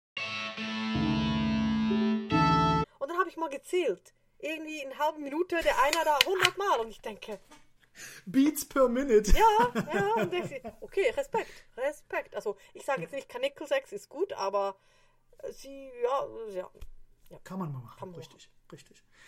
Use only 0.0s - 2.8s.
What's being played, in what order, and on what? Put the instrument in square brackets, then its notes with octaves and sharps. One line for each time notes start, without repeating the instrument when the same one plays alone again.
[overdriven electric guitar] C#5 E5
A3 E4
[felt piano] F#1 C#2 D#3
G4
[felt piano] A1 D2 [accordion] A4 [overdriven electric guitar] E5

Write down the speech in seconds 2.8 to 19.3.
Und dann habe ich mal gezählt. Irgendwie in einer halben Minute der einer da 100 Mal. Und ich denke, Beats per Minute. ja, ja. Und denkst, okay, Respekt, Respekt. Also ich sage jetzt nicht, Kanickelsex ist gut, aber sie, ja, ja. Kann man mal machen, Kann man richtig, richtig.